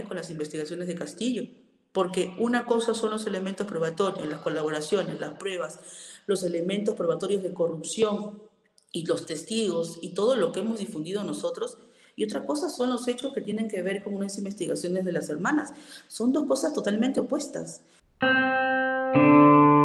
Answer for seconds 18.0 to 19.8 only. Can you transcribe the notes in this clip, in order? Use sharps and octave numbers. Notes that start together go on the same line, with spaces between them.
C4
D3 D4